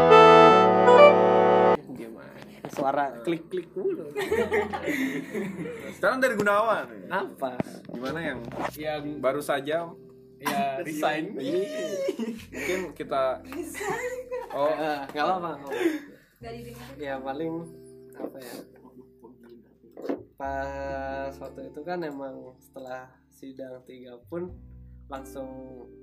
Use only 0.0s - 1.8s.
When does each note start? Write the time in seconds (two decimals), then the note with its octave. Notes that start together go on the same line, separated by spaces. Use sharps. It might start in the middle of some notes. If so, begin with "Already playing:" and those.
Already playing: E2 E3 B3
0.09 A4
0.48 A2 F#3 B3
0.87 B4
0.98 D5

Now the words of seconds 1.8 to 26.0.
Gimana? Suara klik-klik dulu. Sekarang dari Gunawan. Apa? Gimana yang yang baru saja ya resign mungkin kita oh Eh, nggak apa-apa. Ya paling apa ya? Pas waktu itu kan emang setelah sidang tiga pun langsung